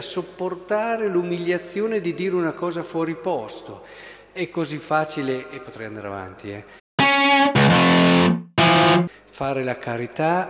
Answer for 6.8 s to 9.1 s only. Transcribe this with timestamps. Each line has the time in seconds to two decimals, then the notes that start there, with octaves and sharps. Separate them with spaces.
7.00 C#4
7.56 C#2
7.70 F2 A3
8.58 E3 F3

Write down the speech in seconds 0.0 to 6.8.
sopportare l'umiliazione di dire una cosa fuori posto. È così facile, e potrei andare avanti, eh,